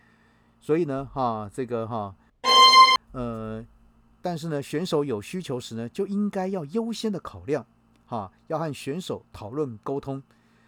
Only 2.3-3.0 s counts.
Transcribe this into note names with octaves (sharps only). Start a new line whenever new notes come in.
C6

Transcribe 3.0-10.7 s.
呃，但是呢，选手有需求时呢，就应该要优先的考量，哈，要和选手讨论沟通，